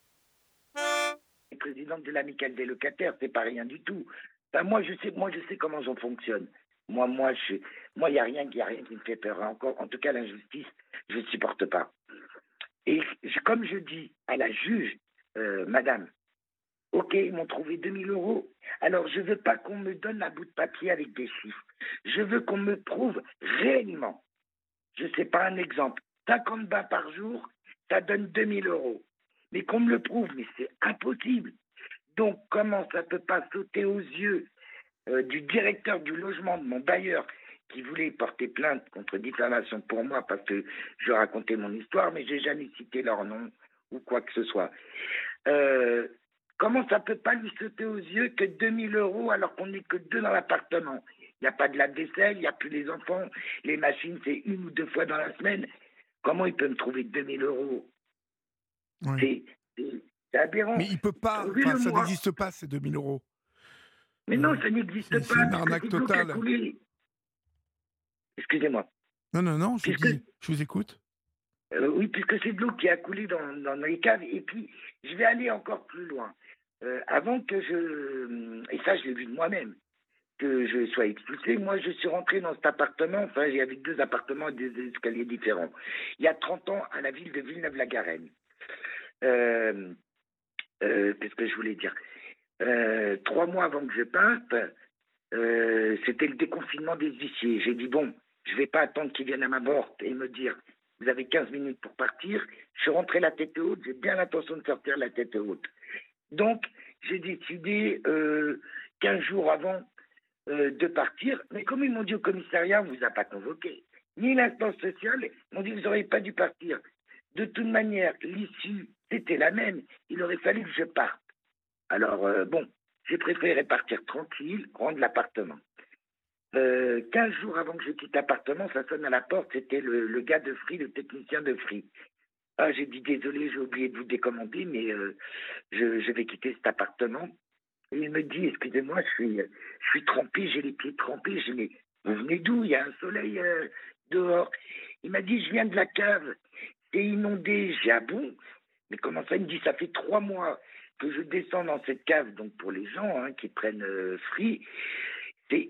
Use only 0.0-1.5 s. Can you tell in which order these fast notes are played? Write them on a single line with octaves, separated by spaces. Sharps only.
D4 F4 D5